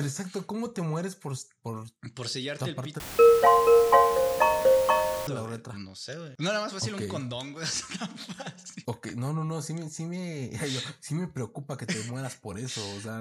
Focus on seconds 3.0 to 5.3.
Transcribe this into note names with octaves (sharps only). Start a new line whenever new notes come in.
A#4
C#5 F5 G#5 C6
A#4
C#5 F5 G#5 C6
C5
D#5 A#5 C#6
C5
D#5 A#5 C#6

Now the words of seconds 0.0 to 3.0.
Pero exacto, ¿cómo te mueres por... Por, por sellarte el pito?